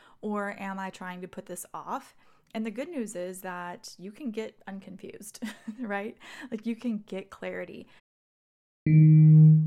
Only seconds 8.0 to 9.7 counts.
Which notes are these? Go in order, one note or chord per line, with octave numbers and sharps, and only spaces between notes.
D#3